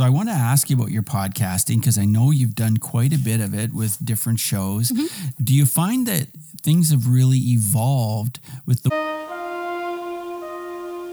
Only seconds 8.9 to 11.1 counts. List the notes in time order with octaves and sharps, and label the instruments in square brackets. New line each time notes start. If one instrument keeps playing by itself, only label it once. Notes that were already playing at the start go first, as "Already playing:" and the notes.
Already playing: [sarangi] D#4 [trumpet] D#5
[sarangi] F4 [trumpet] F5
[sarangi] F4 [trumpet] D#5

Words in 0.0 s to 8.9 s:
I want to ask you about your podcasting because I know you've done quite a bit of it with different shows. Mm-hmm. Do you find that things have really evolved with the